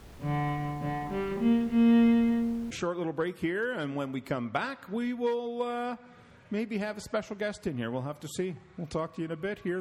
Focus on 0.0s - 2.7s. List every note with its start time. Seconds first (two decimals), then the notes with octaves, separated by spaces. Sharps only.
0.22 D3
0.81 D3
1.10 G3
1.40 A#3
1.69 A#3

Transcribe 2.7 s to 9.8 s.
short little break here, and when we come back, we will uh, maybe have a special guest in here. We'll have to see. We'll talk to you in a bit here.